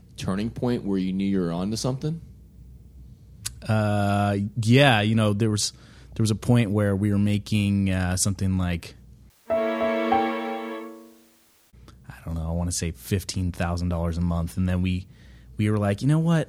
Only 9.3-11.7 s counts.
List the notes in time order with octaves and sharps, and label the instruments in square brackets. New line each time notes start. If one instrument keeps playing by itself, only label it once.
[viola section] A#3 E4 A4 C#5 [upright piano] E5
[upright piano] E5
G5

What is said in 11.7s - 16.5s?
I don't know, I want to say fifteen thousand dollars a month, and then we we were like, you know what?